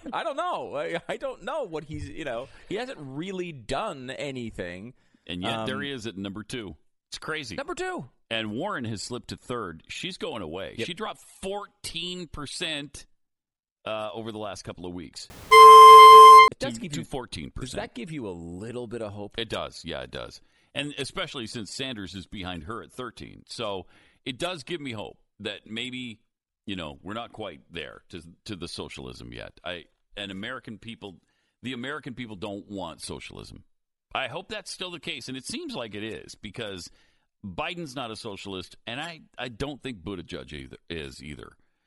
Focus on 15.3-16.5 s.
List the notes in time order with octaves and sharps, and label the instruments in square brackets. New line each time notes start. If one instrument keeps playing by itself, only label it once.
[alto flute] A4 [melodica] C6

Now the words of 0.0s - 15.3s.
I don't know. I, I don't know what he's. You know, he hasn't really done anything. and yet um, there he is at number two. It's crazy. Number two. And Warren has slipped to third. She's going away. She dropped fourteen percent uh, over the last couple of weeks.